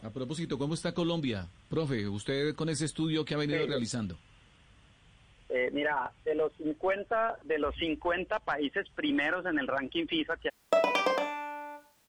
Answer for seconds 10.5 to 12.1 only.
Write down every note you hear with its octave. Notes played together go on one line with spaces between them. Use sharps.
E5
B4
G4
C5
D4